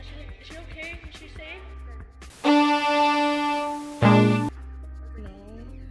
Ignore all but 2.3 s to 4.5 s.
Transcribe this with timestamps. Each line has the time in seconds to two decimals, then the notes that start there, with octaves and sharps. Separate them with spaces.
2.45 D4
4.02 A#2 G#3 D4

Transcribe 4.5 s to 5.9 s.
No.